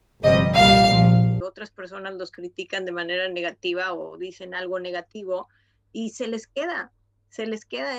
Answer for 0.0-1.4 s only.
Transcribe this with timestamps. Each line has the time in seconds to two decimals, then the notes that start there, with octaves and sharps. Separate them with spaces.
0.23 G1 F2 C3 G3 D#5
0.57 C2 A#2 G3 F5
0.89 A#1 A#2 F3